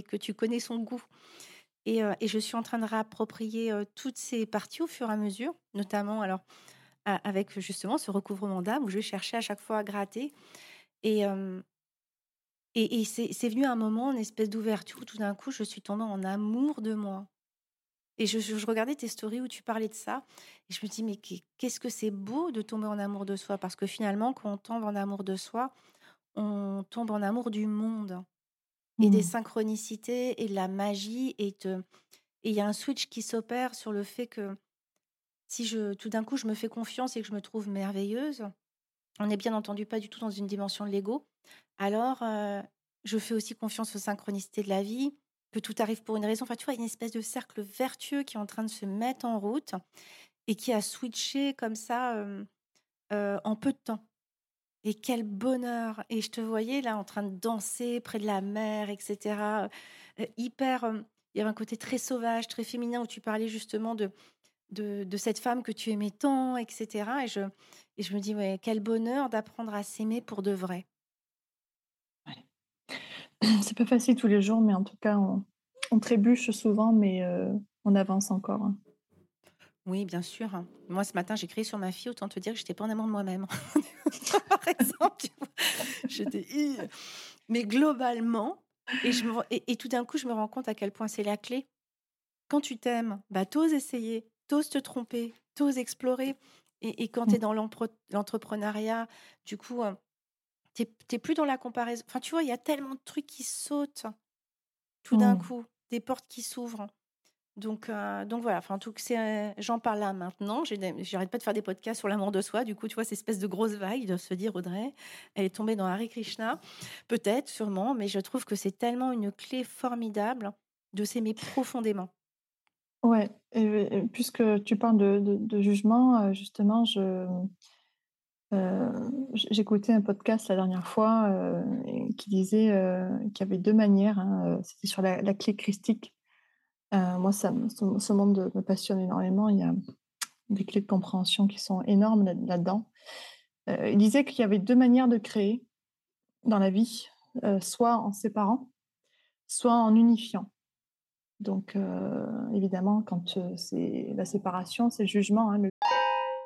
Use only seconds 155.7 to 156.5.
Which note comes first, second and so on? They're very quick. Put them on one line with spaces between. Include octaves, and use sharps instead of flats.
G#5 A#5 B5 C5